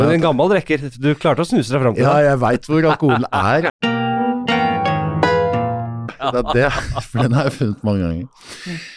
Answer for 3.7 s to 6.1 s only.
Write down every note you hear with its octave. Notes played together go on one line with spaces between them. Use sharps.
B2 A#3 G4
B3
F2 G#2 E3 A#3 B3 C#4 F#4 G5
D#3 C#5
F4 G#4 B4 F5
A#2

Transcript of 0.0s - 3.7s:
Men en gammel drikker. Du klarte å snuse deg fram til Ja, jeg veit hvor alkoholen er.